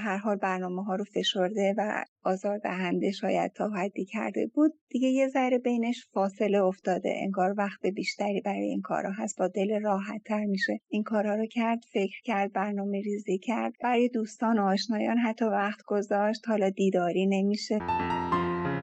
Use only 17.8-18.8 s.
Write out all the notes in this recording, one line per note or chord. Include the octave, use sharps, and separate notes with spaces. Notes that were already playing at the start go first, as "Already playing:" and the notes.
Already playing: F2
A5
F2
A#5
F3 C6
C#3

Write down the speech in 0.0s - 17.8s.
هر حال برنامه ها رو فشرده و آزار دهنده شاید تا حدی کرده بود. دیگه یه ذره بینش فاصله افتاده. انگار وقت بیشتری برای این کارا هست. با دل راحت تر میشه این کارا رو کرد فکر کرد برنامه ریزی کرد. برای دوستان و آشنایان حتی وقت گذاشت. حالا دیداری نمیشه